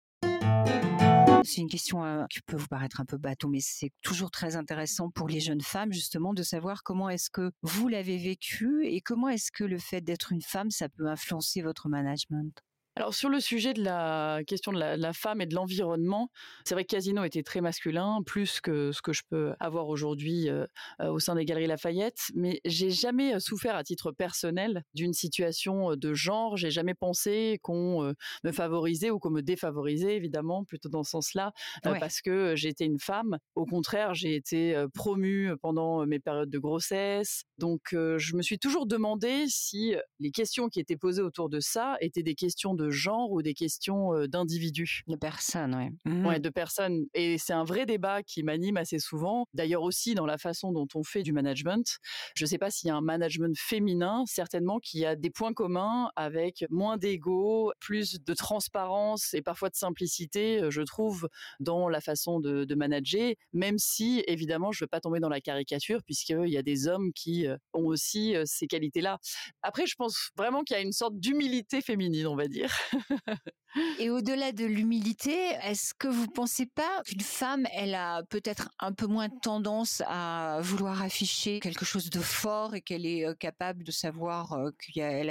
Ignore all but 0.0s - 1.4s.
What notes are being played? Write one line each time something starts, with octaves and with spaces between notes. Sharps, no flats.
F4
A2
B3 C4 G#4
D3 F3
B2 E3 A3 F#5
A3 B3 C4 D4 F#4 G#4